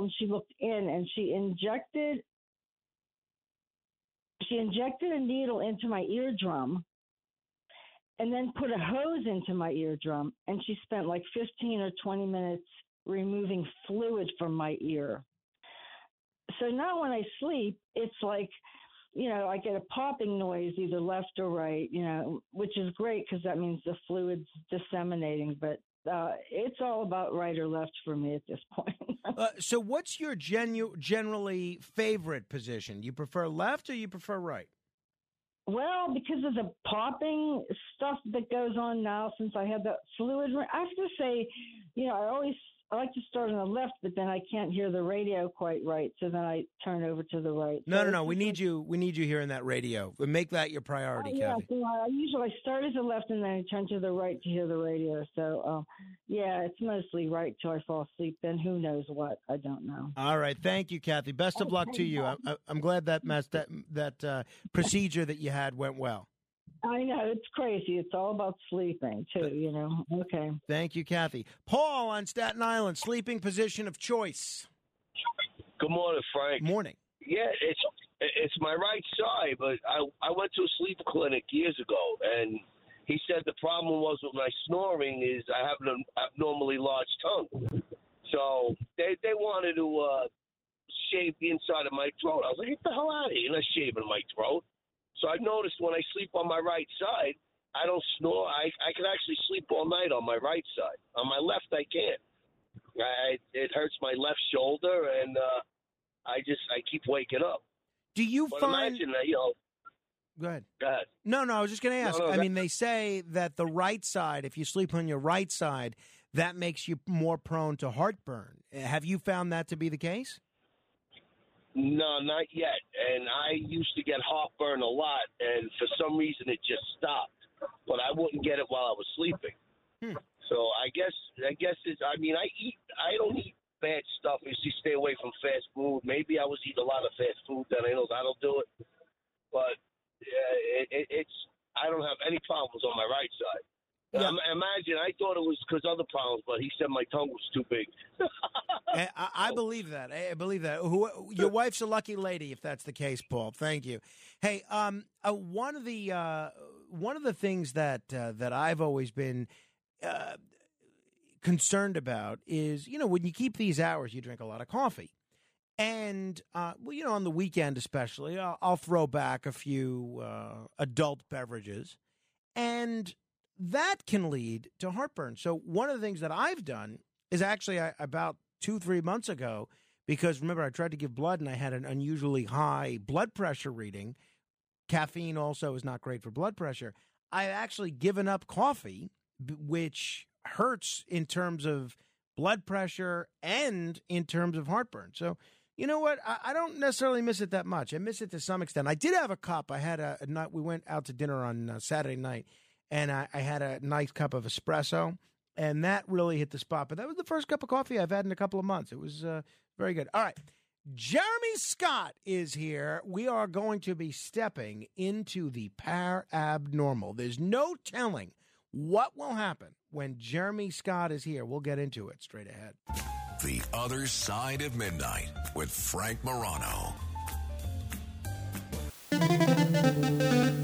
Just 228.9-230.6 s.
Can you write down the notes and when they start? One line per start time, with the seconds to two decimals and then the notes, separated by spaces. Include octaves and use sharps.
229.12 F3 D4
229.18 E3
229.21 D3 E4
229.30 F4
229.40 E4
229.47 E3 C4
229.57 D4
229.75 D4
229.84 D3 C4
229.96 D3
230.02 C4
230.09 D3
230.20 C4
230.31 B3
230.43 C4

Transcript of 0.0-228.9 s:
And she looked in and she injected she injected a needle into my eardrum and then put a hose into my eardrum and she spent like 15 or 20 minutes removing fluid from my ear so now when i sleep it's like you know i get a popping noise either left or right you know which is great because that means the fluid's disseminating but uh it's all about right or left for me at this point Uh, so, what's your genu- generally favorite position? You prefer left or you prefer right? Well, because of the popping stuff that goes on now since I had the fluid, I have to say, you know, I always I like to start on the left, but then I can't hear the radio quite right, so then I turn over to the right. No, So no, no. We need you. We need you hearing that radio. Make that your Oh, priority, yeah, Kathy. so I usually start at the left and then I turn to the right to hear the radio. So, um, yeah, it's mostly right till I fall asleep. Then who knows what? I don't know. All right, thank you, Kathy. Best of luck to you. I, I, I'm glad that mess, that that uh, procedure that you had went well. I know it's crazy. It's all about sleeping too. You know. Okay. Thank you, Kathy. Paul on Staten Island, sleeping position of choice. Good morning, Frank. Morning. Yeah, it's it's my right side, but I I went to a sleep clinic years ago, and he said the problem was with my snoring is I have an abnormally large tongue. So they they wanted to uh, shave the inside of my throat. I was like, get the hell out of here! You're not shaving my throat. So I've noticed when I sleep on my right side, I don't snore. I I can actually sleep all night on my right side. On my left, I can't. I, it hurts my left shoulder, and uh, I just I keep waking up. Do you but find? Imagine that, you know. Go ahead. Go ahead. No, no, I was just going to No, ask. no, I that- mean, they say that the right side, if you sleep on your right side, that makes you more prone to heartburn. Have you found that to be the case? No, not yet. And I used to get heartburn a lot, and for some reason it just stopped. But I wouldn't get it while I was sleeping. Hmm. So I guess I guess it's. I mean, I eat. I don't eat bad stuff. Usually stay away from fast food. Maybe I was eating a lot of fast food that I know that'll do it. But yeah, it, it, it's. I don't have any problems on my right side. Um, imagine I thought it was because other problems, but he said my tongue was too big. I, I I believe that. I believe that. Who, your wife's a lucky lady, if that's the case, Paul. Thank you. Hey, um, uh, one of the uh, one of the things that uh, that I've always been uh, concerned about is, you know, when you keep these hours, you drink a lot of coffee. And, uh, well, you know, on the weekend especially, I'll, I'll throw back a few uh, adult beverages. And that can lead to heartburn. So, one of the things that I've done is actually I, about two, three months ago, because remember, I tried to give blood and I had an unusually high blood pressure reading. Caffeine also is not great for blood pressure. I've actually given up coffee, which hurts in terms of blood pressure and in terms of heartburn. So, you know what? I, I don't necessarily miss it that much. I miss it to some extent. I did have a cup. I had a, a night. We went out to dinner on uh, Saturday night, and I, I had a nice cup of espresso, and that really hit the spot. But that was the first cup of coffee I've had in a couple of months. It was uh, very good. All right. Jeremy Scott is here. We are going to be stepping into the parabnormal. There's no telling what will happen when Jeremy Scott is here. We'll get into it straight ahead. The Other Side of Midnight with Frank Morano.